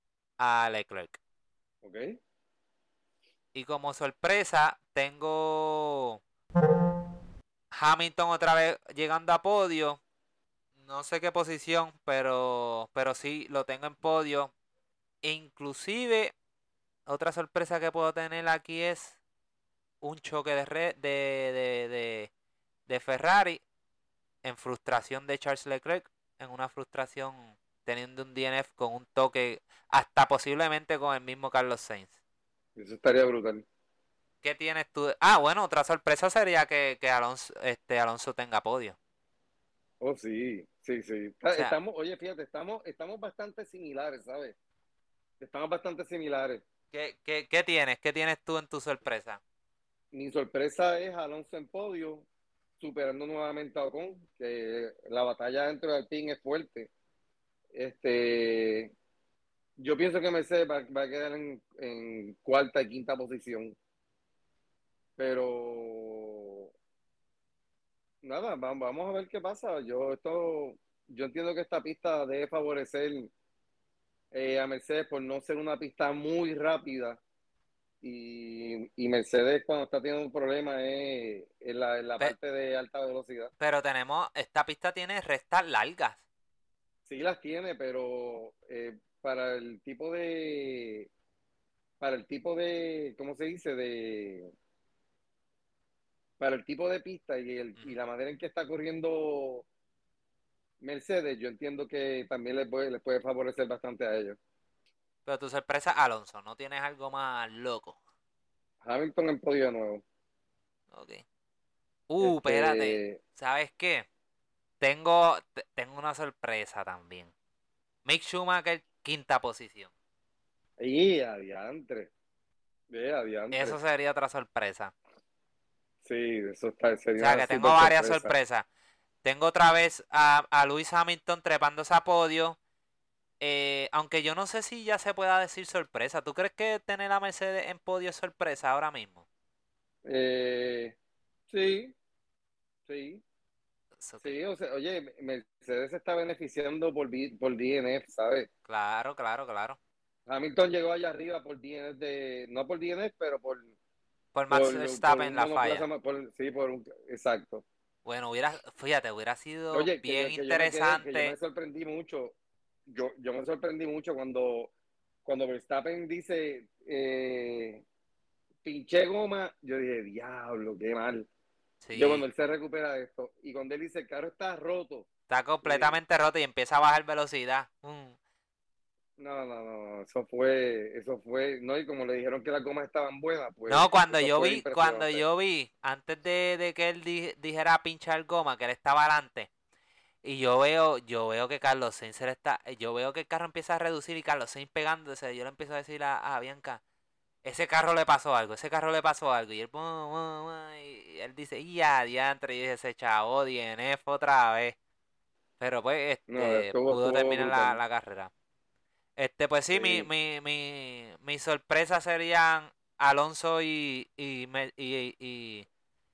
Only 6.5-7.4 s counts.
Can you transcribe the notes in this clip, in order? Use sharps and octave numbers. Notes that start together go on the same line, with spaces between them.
F3
D#3
F3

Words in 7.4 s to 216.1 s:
Hamilton otra vez llegando a podio. No sé qué posición, pero, pero sí lo tengo en podio. Inclusive otra sorpresa que puedo tener aquí es un choque de, de, de, de, Ferrari en frustración de Charles Leclerc, en una frustración teniendo un DNF con un toque hasta posiblemente con el mismo Carlos Sainz. Eso estaría brutal. ¿Qué tienes tú? Ah, bueno, otra sorpresa sería que, Alonso, este, Alonso tenga podio. Oh, sí, sí, sí. estamos, oye, fíjate, estamos, estamos bastante similares, ¿sabes? Estamos bastante similares. ¿Qué, qué, qué tienes? ¿Qué tienes tú en tu sorpresa? Mi sorpresa es Alonso en podio, superando nuevamente a Ocon, que la batalla dentro del team es fuerte. Este, yo pienso que Mercedes va, a quedar en, cuarta y quinta posición. Pero nada, vamos a ver qué pasa. Yo esto, yo entiendo que esta pista debe favorecer eh, a Mercedes por no ser una pista muy rápida y, Mercedes cuando está teniendo un problema es en la, parte de alta velocidad. Pero tenemos, esta pista tiene restas largas. Sí las tiene, pero eh, para el tipo de, para el tipo de, ¿cómo se dice? De, para el tipo de pista y, el, y la manera en que está corriendo Mercedes, yo entiendo que también les puede, les puede favorecer bastante a ellos. Pero tu sorpresa, Alonso, ¿no tienes algo más loco? Hamilton en podio nuevo. Ok. Uh, este, espérate. ¿Sabes qué? Tengo, tengo una sorpresa también. Mick Schumacher, quinta posición. Y adiantre. adiantre. Eso sería otra sorpresa. Sí, eso está, sería O sea, que tengo varias sorpresas. Tengo otra vez a, a Luis Hamilton trepándose a podio. Eh, aunque yo no sé si ya se pueda decir sorpresa. ¿Tú crees que tener a Mercedes en podio es sorpresa ahora mismo? Eh, sí, sí. Sí, o sea, oye, Mercedes se está beneficiando por, por DNF, ¿sabes? Claro, claro, claro. Hamilton llegó allá arriba por DNF de, no por DNF, pero por... Por Max Verstappen la falla. sí, por un, exacto. Bueno, hubiera, fíjate, hubiera sido bien interesante. yo, me sorprendí mucho yo, yo me sorprendí mucho cuando, cuando Verstappen dice eh, pinche goma, yo dije, diablo, qué mal. Yo cuando él se recupera de esto, y cuando él dice el carro está roto. Está completamente roto y empieza a bajar velocidad. Mm. No, no, no, eso fue, eso fue, no, y como le dijeron que las gomas estaban buenas, pues. No, cuando yo vi, cuando yo vi, antes de, de que él dijera pinchar goma, que él estaba adelante, y yo veo, yo veo que Carlos Sainz está, yo veo que el carro empieza a reducir y Carlos Sainz pegándose, yo le empiezo a decir a, Bianca, ese carro le pasó algo, ese carro le pasó algo, y él, y él dice, y ya, diantre, y dice, chavo, DNF otra vez. Pero pues, este, pudo terminar la, carrera. Este, pues sí, Mi, mi, mi, mi sorpresa serían Alonso y, y, y